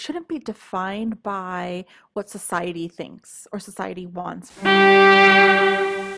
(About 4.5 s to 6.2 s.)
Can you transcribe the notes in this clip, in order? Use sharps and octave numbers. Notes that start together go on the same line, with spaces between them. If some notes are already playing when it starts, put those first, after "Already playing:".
G3 G4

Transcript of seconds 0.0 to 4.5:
shouldn't be defined by what society thinks or society wants